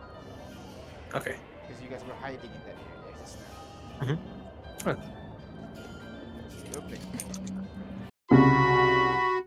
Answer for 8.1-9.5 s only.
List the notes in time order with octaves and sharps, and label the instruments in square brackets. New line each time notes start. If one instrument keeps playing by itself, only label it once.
[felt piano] C2 [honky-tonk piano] C#3 [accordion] F#4 [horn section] B5